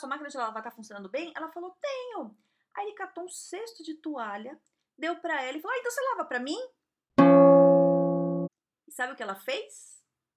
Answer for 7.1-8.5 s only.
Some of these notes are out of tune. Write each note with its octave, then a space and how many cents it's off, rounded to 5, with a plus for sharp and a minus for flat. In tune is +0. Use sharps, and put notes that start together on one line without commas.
F3 -30 C#4 +0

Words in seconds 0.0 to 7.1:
Sua máquina de lavar tá funcionando bem? Ela falou, tenho. Aí ele catou um cesto de toalha, deu pra ela e falou, ah, então você lava pra mim?